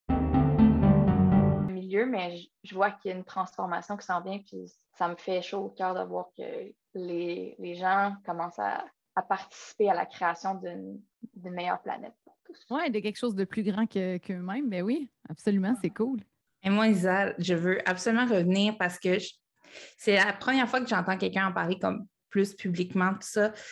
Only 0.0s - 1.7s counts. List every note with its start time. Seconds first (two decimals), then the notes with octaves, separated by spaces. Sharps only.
0.09 D#2 C4
0.33 D3 C4
0.58 D#2 A3
0.82 D3 G3
1.07 F#2 F#3
1.32 D3 G3